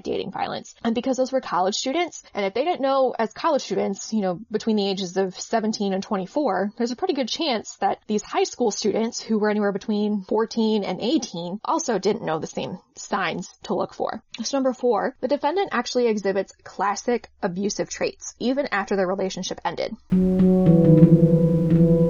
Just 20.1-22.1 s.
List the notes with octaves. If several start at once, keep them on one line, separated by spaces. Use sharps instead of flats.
F#3
F#3
E3
D#3
F3
E3
E3
F3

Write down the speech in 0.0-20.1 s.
dating violence. And because those were college students, and if they didn't know as college students, you know, between the ages of 17 and 24, there's a pretty good chance that these high school students who were anywhere between 14 and 18 also didn't know the same signs to look for. So number four, the defendant actually exhibits classic abusive traits, even after their relationship ended.